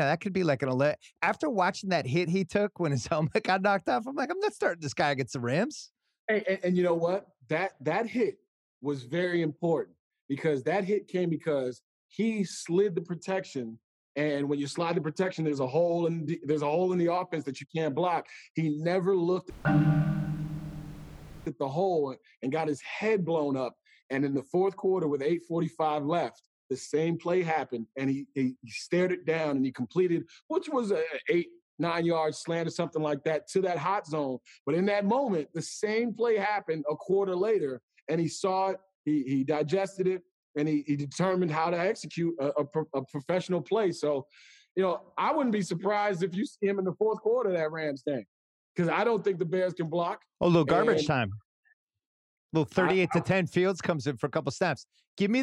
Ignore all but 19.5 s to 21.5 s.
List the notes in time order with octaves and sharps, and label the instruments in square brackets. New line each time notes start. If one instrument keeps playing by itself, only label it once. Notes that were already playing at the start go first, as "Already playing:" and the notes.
[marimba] D3 D#3 F3 G3 D4 D#4